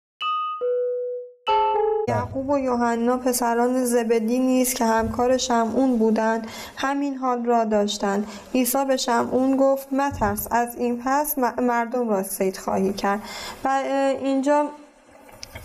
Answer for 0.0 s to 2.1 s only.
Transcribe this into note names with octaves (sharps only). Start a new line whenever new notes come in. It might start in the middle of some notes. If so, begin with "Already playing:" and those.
D#6 E7 F#7
B4
G#4 C5 A5 E6 E7 F#7
G#4 A4 G#5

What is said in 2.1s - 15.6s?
یعقوب و یوحنا پسران زبدی نیست که همکار شمعون بودند همین حال را داشتند عیسی به شمعون گفت مترس از این پس مردم را سید خواهی کرد و اینجا